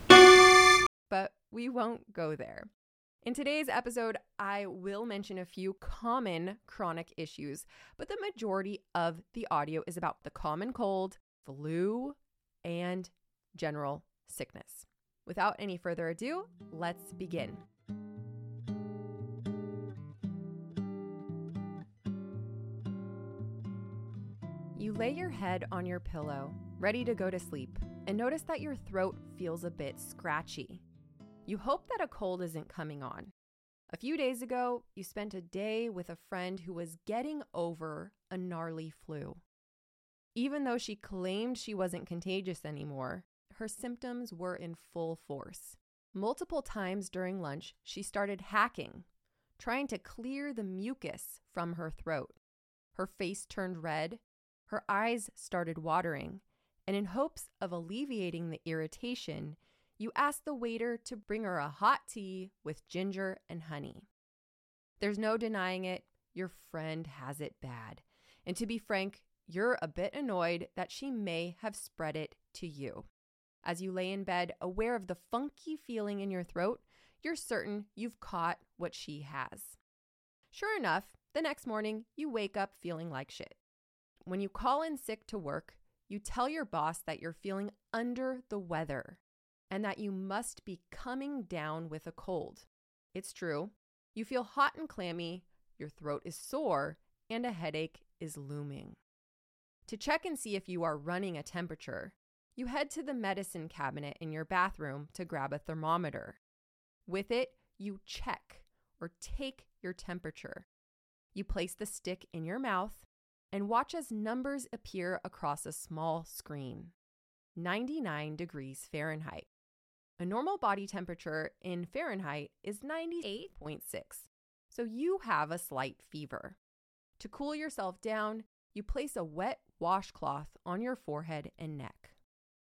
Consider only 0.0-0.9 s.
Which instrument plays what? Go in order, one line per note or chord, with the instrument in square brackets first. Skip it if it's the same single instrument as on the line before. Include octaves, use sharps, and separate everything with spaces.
[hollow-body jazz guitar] F#4 [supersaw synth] D6 A6 C7